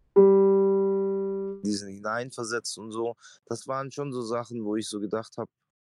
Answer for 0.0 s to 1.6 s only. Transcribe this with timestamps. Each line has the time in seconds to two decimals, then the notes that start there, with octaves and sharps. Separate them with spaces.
0.16 G3